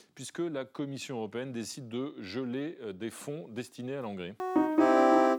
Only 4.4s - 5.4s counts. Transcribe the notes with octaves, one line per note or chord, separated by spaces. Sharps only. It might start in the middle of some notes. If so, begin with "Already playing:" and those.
Already playing: F#4
D#4
C4 D#4 E4 G4
D4
D#4